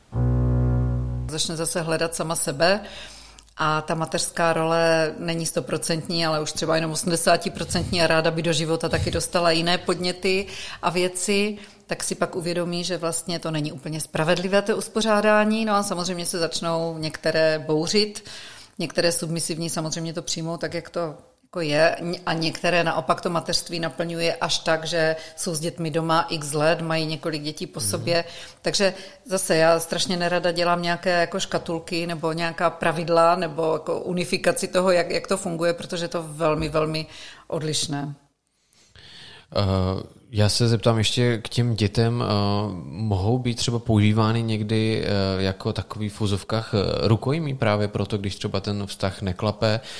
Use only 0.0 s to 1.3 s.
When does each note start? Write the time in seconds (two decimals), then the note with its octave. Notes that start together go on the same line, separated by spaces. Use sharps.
0.13 B1